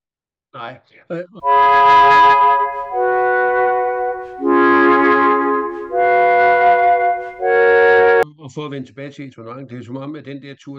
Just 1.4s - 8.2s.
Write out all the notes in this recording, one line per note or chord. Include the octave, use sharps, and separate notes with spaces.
G#4 C#5 F5 B5
F#4 B4 F#5
C#4 F4 G#4
F#4 B4 F5
F#4 A#4 C#5 F#5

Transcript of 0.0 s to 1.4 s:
Nej, og,